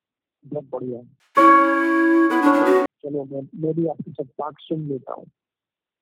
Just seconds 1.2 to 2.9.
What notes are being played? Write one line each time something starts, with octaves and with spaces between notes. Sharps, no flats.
C#4 E4 C#5
B3 E4 B4
D4
C#4 C#5
D4
B3 F#4 B4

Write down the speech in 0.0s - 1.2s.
बहुत बढ़िया।